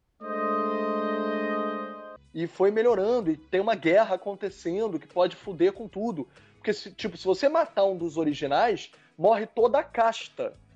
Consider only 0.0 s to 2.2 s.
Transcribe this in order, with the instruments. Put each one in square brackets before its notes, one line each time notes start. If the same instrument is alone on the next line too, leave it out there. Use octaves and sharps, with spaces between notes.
[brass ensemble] G#3 A3 D4 C5 D#5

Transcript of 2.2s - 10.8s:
E foi melhorando, e tem uma guerra acontecendo que pode fuder com tudo. Porque, se, tipo, se você matar um dos originais, morre toda a casta.